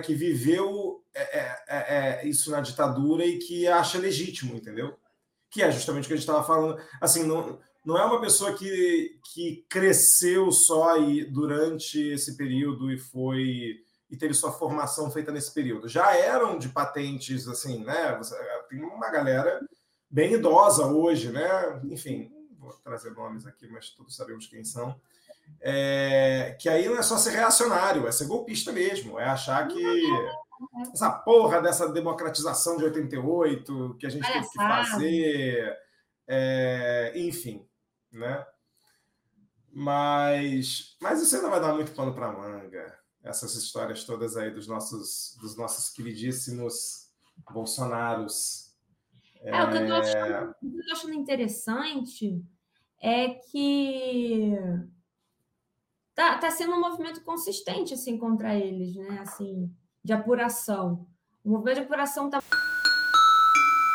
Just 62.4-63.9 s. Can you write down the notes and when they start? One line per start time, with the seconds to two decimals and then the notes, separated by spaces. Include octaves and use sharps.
62.52 F#6
62.85 F#6
63.14 E6
63.55 D7